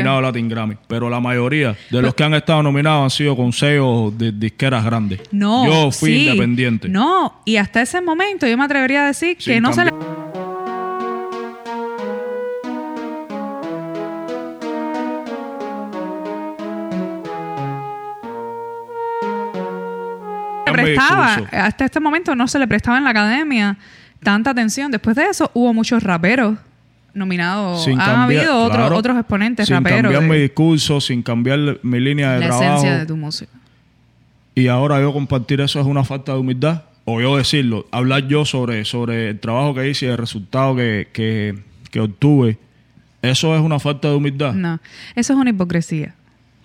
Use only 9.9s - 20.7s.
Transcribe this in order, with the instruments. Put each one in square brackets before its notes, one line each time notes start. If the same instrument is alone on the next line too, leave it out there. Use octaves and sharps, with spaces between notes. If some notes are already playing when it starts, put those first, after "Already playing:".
Already playing: [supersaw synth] D#3 [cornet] D#4
[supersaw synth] E3
[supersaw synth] F#3 [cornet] F#4
[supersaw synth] A#3
A#3
A#3
[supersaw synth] A#3 [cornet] A#4
[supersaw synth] G#3 [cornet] B4
[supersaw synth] B3 [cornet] D#4
[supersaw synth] A#3
[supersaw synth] G#3 [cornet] C#4
[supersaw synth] E3 [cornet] E4
[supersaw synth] G#3
B3
[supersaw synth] A#3 [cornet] D#4
[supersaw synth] B3
[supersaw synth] A#3 [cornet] C#4
[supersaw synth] G#3
[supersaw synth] F#3 [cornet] D#4
[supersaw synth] G#3
[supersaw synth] G#3 [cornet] E4
[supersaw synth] F#3
[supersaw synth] E3 [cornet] G#4
[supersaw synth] C#3
[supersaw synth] A#2 [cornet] A#4
[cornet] A#4
[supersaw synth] G#3
[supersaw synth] F#3 [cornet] A#4
[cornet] G#4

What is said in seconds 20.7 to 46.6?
cambiar prestaba, hasta este momento no se le prestaba en la academia tanta atención. Después de eso hubo muchos raperos nominados. Sin Han cambiar- habido otros claro, otros exponentes sin raperos. cambiar de mi discurso, sin cambiar mi línea de la trabajo. esencia de tu música. Y ahora yo compartir eso es una falta de humildad. O yo decirlo, hablar yo sobre, sobre el trabajo que hice y el resultado que, que, que obtuve. Eso es una falta de humildad. No, eso es una hipocresía.